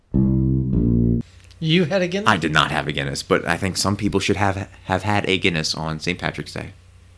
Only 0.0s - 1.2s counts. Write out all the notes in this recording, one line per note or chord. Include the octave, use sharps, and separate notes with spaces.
C2
A#1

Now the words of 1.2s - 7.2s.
You had a Guinness? I did not have a Guinness, but I think some people should have have had a Guinness on St. Patrick's Day,